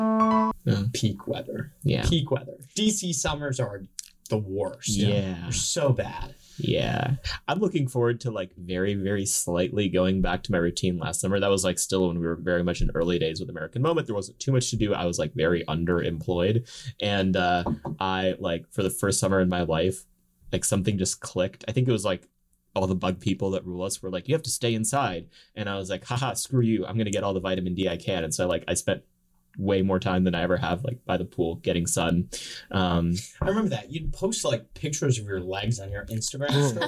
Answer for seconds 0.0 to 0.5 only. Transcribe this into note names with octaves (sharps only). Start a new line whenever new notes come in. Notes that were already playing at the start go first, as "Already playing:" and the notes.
Already playing: A3
C#6
B5